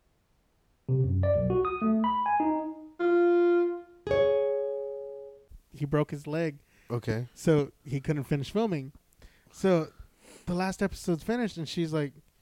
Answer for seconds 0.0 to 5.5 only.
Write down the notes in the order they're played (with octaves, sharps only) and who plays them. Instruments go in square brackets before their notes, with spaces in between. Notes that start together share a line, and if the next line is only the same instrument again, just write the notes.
[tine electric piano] C3
F#2
D5
B1
F#4
D#6
A3
B5
G#5
D#4
[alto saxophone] F4
[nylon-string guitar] G#4 C#5